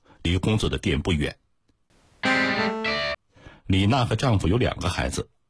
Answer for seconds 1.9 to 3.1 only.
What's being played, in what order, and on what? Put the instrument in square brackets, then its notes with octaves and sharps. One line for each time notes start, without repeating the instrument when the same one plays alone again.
[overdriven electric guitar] G3 G#3 [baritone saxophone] C4
[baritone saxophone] A3
[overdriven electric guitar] D5 E5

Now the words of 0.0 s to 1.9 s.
离工作的店不远。